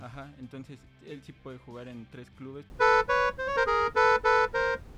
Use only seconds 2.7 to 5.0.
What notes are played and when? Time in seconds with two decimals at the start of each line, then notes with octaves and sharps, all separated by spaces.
2.80 A4 B4
3.08 B4 C#5
3.38 C5
3.47 C#5
3.56 A#4 C5
3.66 G#4 A#4
3.95 A4 B4
4.24 A4 B4
4.54 A#4 C5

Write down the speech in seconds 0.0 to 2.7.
Ajá, entonces él sí puede jugar en tres clubes,